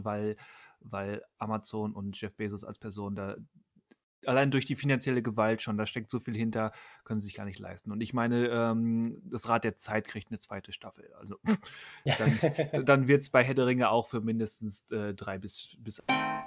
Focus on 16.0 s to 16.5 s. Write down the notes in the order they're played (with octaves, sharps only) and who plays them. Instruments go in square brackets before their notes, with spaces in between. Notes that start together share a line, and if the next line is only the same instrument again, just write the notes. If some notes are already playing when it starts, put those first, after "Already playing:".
[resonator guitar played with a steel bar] D#3 A3 C4 G5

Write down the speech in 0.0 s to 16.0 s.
weil, weil Amazon und Jeff Bezos als Person da, allein durch die finanzielle Gewalt schon, da steckt so viel hinter, können sie sich gar nicht leisten. Und ich meine, ähm, das Rad der Zeit kriegt eine zweite Staffel. Also dann, dann wird es bei Herr der Ringe auch für mindestens äh, drei bis, bis